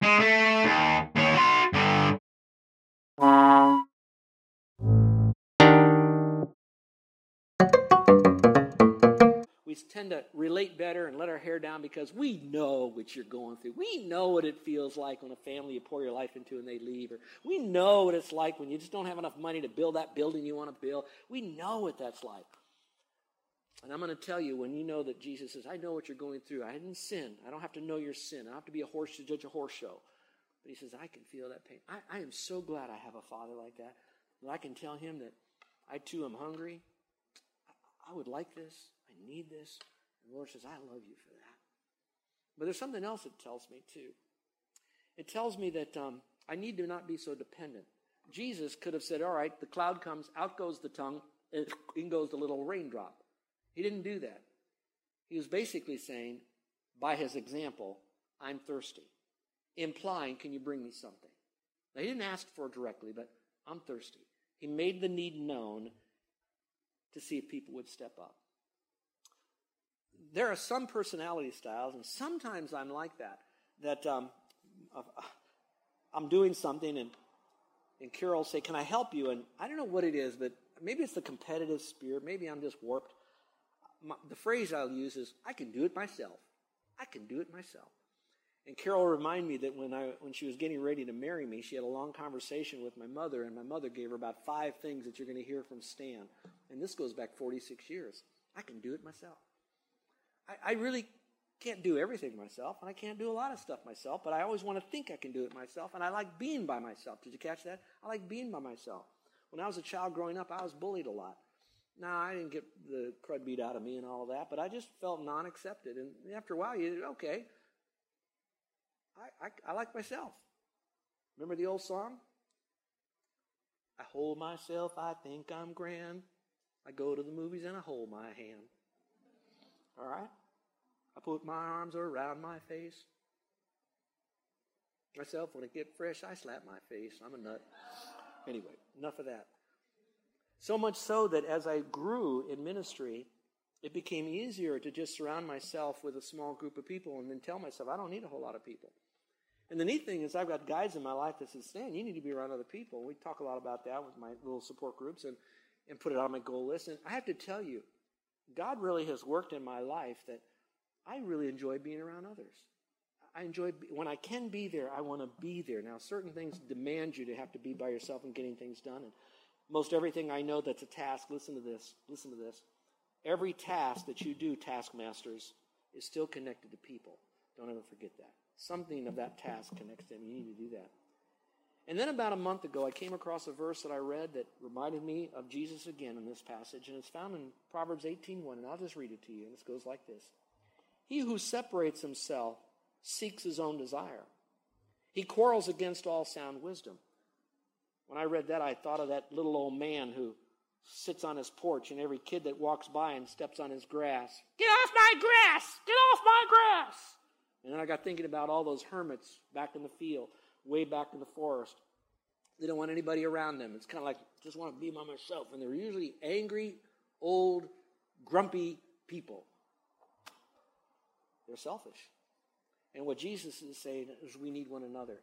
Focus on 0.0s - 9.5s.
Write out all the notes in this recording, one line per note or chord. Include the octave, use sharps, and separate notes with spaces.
G#3
A3
D#2
D#2 C#5
F#4 C6
G2 D3
C#3 C#4 B5
A1
D#3 D4 G4 F#5 A#5
F#3
C5
F#4
G2
F#2
A#2
C#3
A2
A#2
A#3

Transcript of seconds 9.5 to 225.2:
we tend to relate better and let our hair down because we know what you're going through. We know what it feels like when a family you pour your life into and they leave. Or we know what it's like when you just don't have enough money to build that building you want to build. We know what that's like. And I'm going to tell you when you know that Jesus says, I know what you're going through. I didn't sin. I don't have to know your sin. I don't have to be a horse to judge a horse show. But he says, I can feel that pain. I, I am so glad I have a father like that. That I can tell him that I too am hungry. I, I would like this. I need this. And the Lord says, I love you for that. But there's something else it tells me too. It tells me that um, I need to not be so dependent. Jesus could have said, All right, the cloud comes, out goes the tongue, in goes the little raindrop. He didn't do that. He was basically saying, by his example, I'm thirsty, implying, Can you bring me something? Now, he didn't ask for it directly, but I'm thirsty. He made the need known to see if people would step up. There are some personality styles, and sometimes I'm like that, that um, uh, I'm doing something and, and Carol will say, Can I help you? And I don't know what it is, but maybe it's the competitive spirit. Maybe I'm just warped my, the phrase I'll use is, I can do it myself. I can do it myself. And Carol reminded me that when, I, when she was getting ready to marry me, she had a long conversation with my mother, and my mother gave her about five things that you're going to hear from Stan. And this goes back 46 years. I can do it myself. I, I really can't do everything myself, and I can't do a lot of stuff myself, but I always want to think I can do it myself, and I like being by myself. Did you catch that? I like being by myself. When I was a child growing up, I was bullied a lot. Now, I didn't get the crud beat out of me and all of that, but I just felt non accepted. And after a while, you, okay, I, I, I like myself. Remember the old song? I hold myself, I think I'm grand. I go to the movies and I hold my hand. All right? I put my arms around my face. Myself, when I get fresh, I slap my face. I'm a nut. Anyway, enough of that. So much so that as I grew in ministry, it became easier to just surround myself with a small group of people and then tell myself, I don't need a whole lot of people. And the neat thing is, I've got guys in my life that says, Stan, you need to be around other people. We talk a lot about that with my little support groups and, and put it on my goal list. And I have to tell you, God really has worked in my life that I really enjoy being around others. I enjoy, when I can be there, I want to be there. Now, certain things demand you to have to be by yourself and getting things done. And most everything I know that's a task, listen to this, listen to this. Every task that you do, taskmasters, is still connected to people. Don't ever forget that. Something of that task connects them. You need to do that. And then about a month ago, I came across a verse that I read that reminded me of Jesus again in this passage, and it's found in Proverbs 18.1, and I'll just read it to you, and it goes like this. He who separates himself seeks his own desire. He quarrels against all sound wisdom. When I read that, I thought of that little old man who sits on his porch and every kid that walks by and steps on his grass, get off my grass! Get off my grass! And then I got thinking about all those hermits back in the field, way back in the forest. They don't want anybody around them. It's kind of like, just want to be by myself. And they're usually angry, old, grumpy people. They're selfish. And what Jesus is saying is we need one another.